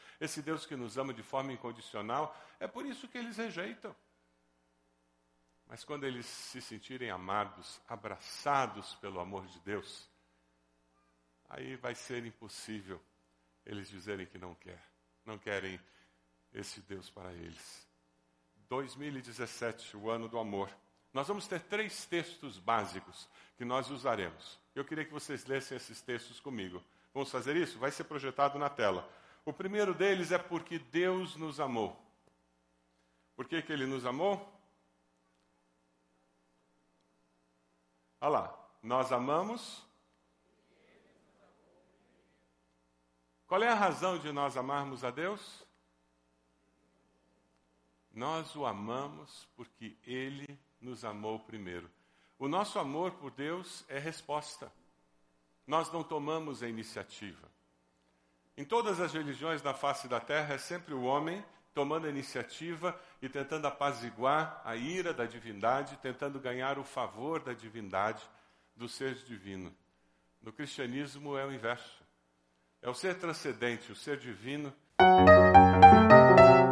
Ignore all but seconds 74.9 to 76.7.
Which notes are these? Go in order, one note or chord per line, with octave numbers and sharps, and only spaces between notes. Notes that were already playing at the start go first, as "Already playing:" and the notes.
F#3 F#5
F#2
D#5
F#3
F#2 G5
F#2
G5
A3
C3 D#5
F#3
E5
C3